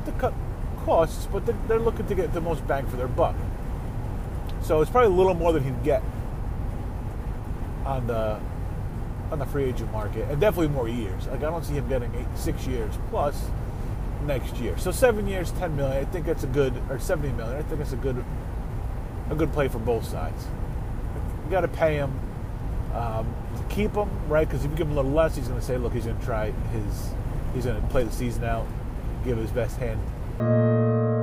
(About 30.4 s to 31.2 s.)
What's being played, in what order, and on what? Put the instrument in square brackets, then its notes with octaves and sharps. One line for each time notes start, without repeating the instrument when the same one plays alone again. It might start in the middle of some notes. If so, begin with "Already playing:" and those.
Already playing: [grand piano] A#2 A3 D#5